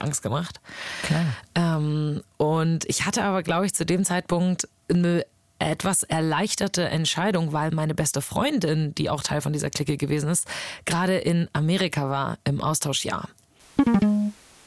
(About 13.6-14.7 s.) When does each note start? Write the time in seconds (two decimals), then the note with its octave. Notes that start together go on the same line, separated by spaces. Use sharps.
13.79 C#4
13.86 A#3
13.94 G3
14.02 G#3